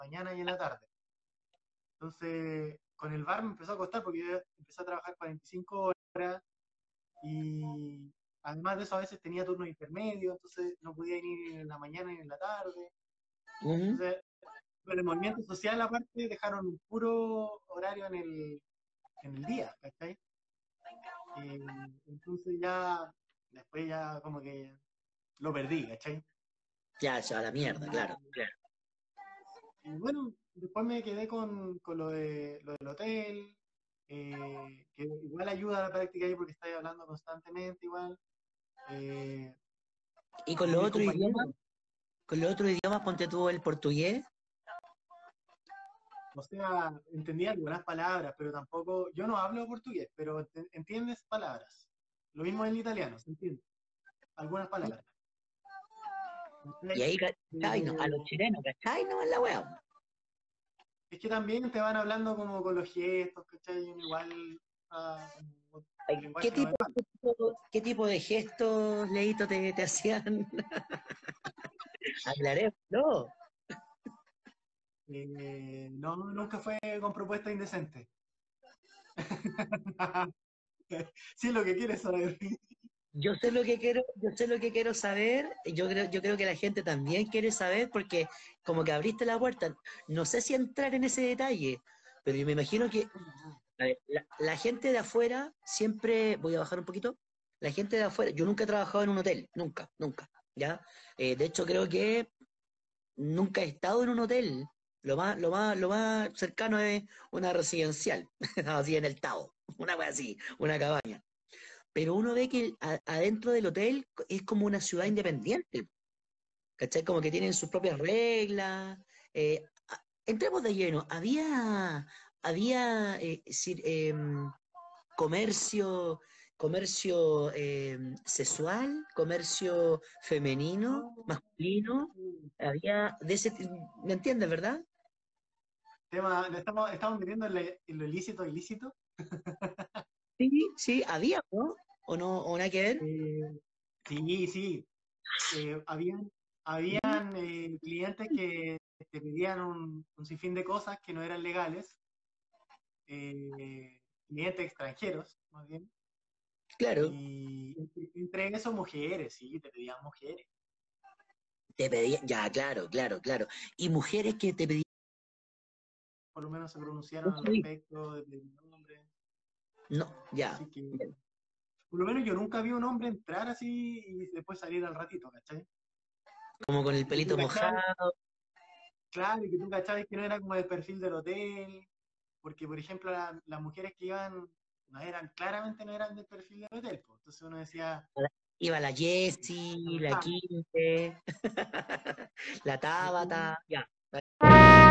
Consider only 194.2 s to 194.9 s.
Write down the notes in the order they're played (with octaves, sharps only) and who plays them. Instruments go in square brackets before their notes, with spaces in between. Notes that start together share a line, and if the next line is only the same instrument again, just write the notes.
[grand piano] B1 A#2 G3 A#3 [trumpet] D#4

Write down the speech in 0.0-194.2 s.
mañana y en la tarde. Entonces, con el bar me empezó a costar porque yo empecé a trabajar 45 horas y además de eso a veces tenía turno intermedio, entonces no podía ir en la mañana ni en la tarde. Entonces, con el movimiento social aparte dejaron un puro horario en el, en el día, ¿cachai? Eh, entonces ya, después ya como que lo perdí, ¿cachai? Ya, ya, la mierda, claro, claro. Y bueno, después me quedé con, con lo, de, lo del hotel, eh, que igual ayuda a la práctica ahí porque estáis hablando constantemente igual. Eh, ¿Y con los otros idiomas? ¿Con los otros idiomas ponte tú el portugués? O sea, entendía algunas palabras, pero tampoco, yo no hablo portugués, pero entiendes palabras. Lo mismo en el italiano, se entiende. Algunas palabras. Y ahí, ¿cachai? No, a los chilenos, ¿cachai? No es la wea. Es que también te van hablando como con los gestos, ¿cachai? Igual. Ah, ¿Qué, tipo, ¿Qué, tipo, de gestos, Leito, te, te hacían? Hablaré, no. Eh, no, nunca fue con propuesta indecente. sí, lo que quieres saber. Yo sé lo que quiero, yo sé lo que quiero saber, yo creo, yo creo que la gente también quiere saber, porque como que abriste la puerta, no sé si entrar en ese detalle, pero yo me imagino que la, gente de afuera siempre, voy a bajar un poquito, la gente de afuera, yo nunca he trabajado en un hotel, nunca, nunca, ¿ya? Eh, de hecho creo que nunca he estado en un hotel, lo más, lo más, lo más cercano es una residencial, así en el Tao, una cosa así, una cabaña. Pero uno ve que adentro del hotel es como una ciudad independiente. ¿Cachai? Como que tienen sus propias reglas. Eh, entremos de lleno. Había, había eh, em, comercio, comercio em, sexual, comercio femenino, masculino. Había de ese, ¿me entiendes, verdad? estamos, estamos metiendo en, lo ilícito ilícito. sí, sí, había, ¿no? ¿O no, o nada que ver? Eh, sí, sí. Eh, habían habían eh, clientes que te pedían un, sinfín de cosas que no eran legales. clientes extranjeros, más bien. Claro. Y entre esos mujeres, sí, te pedían mujeres. Te pedían, ya, claro, claro, claro. Y mujeres que te pedían por lo menos se pronunciaron al respecto de mi nombre. No, ya. Por lo menos yo nunca vi un hombre entrar así y después salir al ratito, ¿cachai? Como con el pelito mojado. Claro, y que tú cachabas que no era como el perfil del hotel, porque por ejemplo las mujeres que iban, no eran, claramente no eran del perfil del hotel, pues. entonces uno decía... Iba la Jessie, la Quinte, la Tabata, ya, está